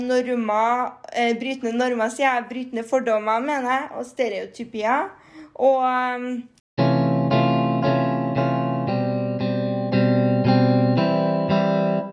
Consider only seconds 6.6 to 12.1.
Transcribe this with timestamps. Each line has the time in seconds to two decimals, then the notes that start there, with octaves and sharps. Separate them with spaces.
6.78 C3 E3 A3 C#4 F4
7.31 C3 E3 A3 C#4 F4
7.83 C3 E3 A3 C#4 F4
8.36 C3 E3 A3 C#4 F4
8.87 B2 G3 C4
9.40 B2 G3 C4
9.92 B2 G3 C4
10.45 B2 G3 C4
10.97 E3 G3 C4 E4
11.49 E3 G3 C4 E4